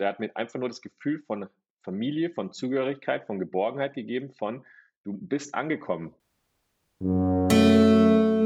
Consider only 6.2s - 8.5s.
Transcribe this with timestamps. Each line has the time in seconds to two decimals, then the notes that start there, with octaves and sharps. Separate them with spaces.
7.02 F#2
7.50 A3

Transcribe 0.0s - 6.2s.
Er hat mir einfach nur das Gefühl von Familie, von Zugehörigkeit, von Geborgenheit gegeben, von du bist angekommen.